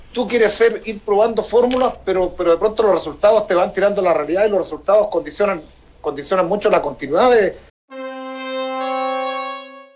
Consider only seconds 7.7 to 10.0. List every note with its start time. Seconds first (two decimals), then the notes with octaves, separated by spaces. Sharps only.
7.91 C4 C5
8.35 C5
8.80 C#5
9.25 C#5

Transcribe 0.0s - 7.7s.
tú quieres ser, ir probando fórmulas, pero, pero de pronto los resultados te van tirando la realidad y los resultados condicionan, condicionan mucho la continuidad de,